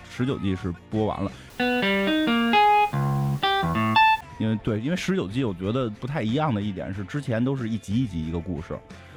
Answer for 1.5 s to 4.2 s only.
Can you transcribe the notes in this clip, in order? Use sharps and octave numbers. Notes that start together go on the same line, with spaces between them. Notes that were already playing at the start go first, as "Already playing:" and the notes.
B3
G3
D#4
A#3
G#4
C#2
G4
E2
A2
A5